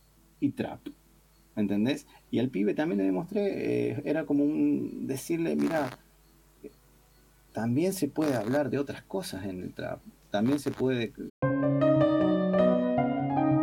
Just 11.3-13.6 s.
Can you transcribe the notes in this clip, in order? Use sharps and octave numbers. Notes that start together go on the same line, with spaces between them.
C#3 C5
D5
D#4 D#5
D5
F#3 D5
D5
B3 D#5
C#3 F5
F#5
G#5
D#4 G5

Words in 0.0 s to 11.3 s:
y trap. ¿Entendés? Y al pibe también le demostré, eh, era como un decirle, mira, también se puede hablar de otras cosas en el trap. También se puede,